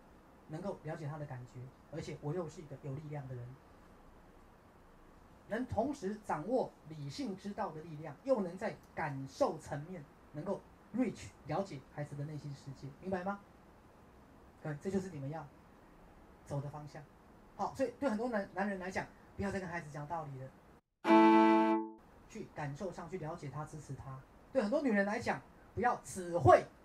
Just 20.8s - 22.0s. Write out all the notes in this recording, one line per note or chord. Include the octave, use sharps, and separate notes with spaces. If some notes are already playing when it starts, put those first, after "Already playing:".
A3 E4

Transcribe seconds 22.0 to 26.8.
去感受上去了解他，支持他。对很多女人来讲，不要只会